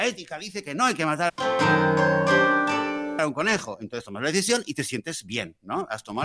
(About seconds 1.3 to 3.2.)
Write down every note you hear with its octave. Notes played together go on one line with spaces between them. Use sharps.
A3 C4 F4
F#2 D#3 A#4 C5 A5
C5 C#5
D4 G4 C5 D5
A4 D5 A5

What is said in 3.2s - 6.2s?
a un conejo. Entonces tomas la decisión y te sientes bien, ¿no? Has tomado